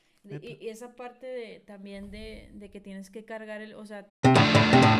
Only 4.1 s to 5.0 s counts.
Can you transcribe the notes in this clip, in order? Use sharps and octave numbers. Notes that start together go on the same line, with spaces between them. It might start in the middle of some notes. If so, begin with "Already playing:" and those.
C3
F2 A2 D3 F3 A3 D4
A2 D3
C3
A2